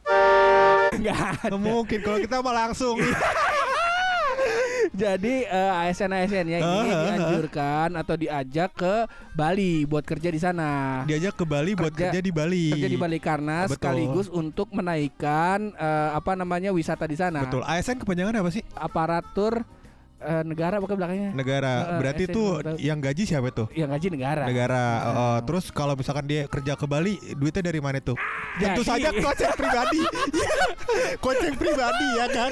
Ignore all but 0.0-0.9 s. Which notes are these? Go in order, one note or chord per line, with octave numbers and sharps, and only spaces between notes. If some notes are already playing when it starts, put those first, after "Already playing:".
G4 A#4 D5
A#4 D5